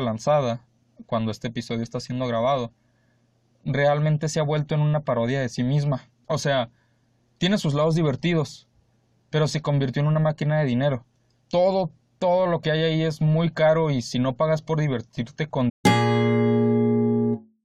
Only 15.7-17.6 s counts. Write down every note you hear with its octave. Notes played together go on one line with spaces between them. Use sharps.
A#2 G#4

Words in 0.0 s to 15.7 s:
lanzada, cuando este episodio está siendo grabado, realmente se ha vuelto en una parodia de sí misma. O sea, tiene sus lados divertidos, pero se convirtió en una máquina de dinero. Todo, todo lo que hay ahí es muy caro y si no pagas por divertirte con